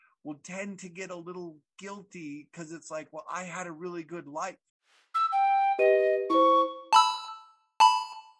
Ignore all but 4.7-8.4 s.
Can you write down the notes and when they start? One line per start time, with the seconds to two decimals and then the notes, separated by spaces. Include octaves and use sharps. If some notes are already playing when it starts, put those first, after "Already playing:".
5.15 E6
5.32 G5
5.79 G4 B4 D#5 D#7
6.30 E4 C5 C#6
6.93 A5 B5 E6
7.80 A5 B5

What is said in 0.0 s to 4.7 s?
will tend to get a little guilty because it's like, well, I had a really good life.